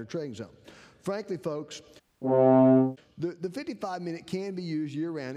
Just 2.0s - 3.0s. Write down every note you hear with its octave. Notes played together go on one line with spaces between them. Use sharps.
C3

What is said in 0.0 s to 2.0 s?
trading zone. Frankly, folks,